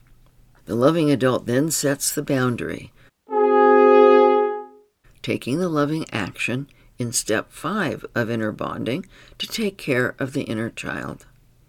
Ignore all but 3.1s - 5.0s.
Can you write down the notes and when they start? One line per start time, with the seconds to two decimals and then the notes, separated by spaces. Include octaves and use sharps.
3.30 C4 F#4 G#4